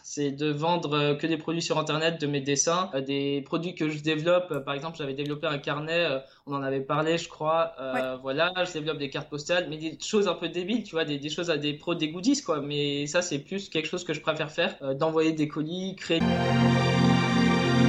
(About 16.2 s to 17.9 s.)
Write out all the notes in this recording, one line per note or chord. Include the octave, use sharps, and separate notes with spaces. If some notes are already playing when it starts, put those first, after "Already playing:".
Already playing: F2 C3 F3 A#3 F4 G5
A#5
D6